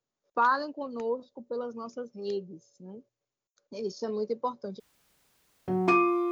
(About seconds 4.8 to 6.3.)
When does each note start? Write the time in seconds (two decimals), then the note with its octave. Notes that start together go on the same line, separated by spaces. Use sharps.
5.68 F#3
5.88 F4 D6 D#7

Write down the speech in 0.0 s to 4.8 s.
falem conosco pelas nossas redes. Né? Isso é muito importante.